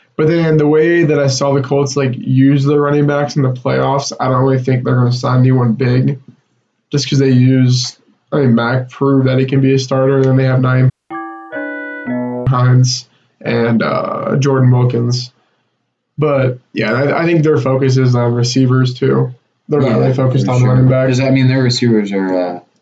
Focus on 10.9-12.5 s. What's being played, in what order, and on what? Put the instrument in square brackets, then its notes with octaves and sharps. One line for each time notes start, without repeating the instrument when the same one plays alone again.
[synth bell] E4 [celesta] G5 D6 G#6
[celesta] D4 C#5 D#5 [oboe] B4
[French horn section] B2 [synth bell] B3 [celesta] D#5 B6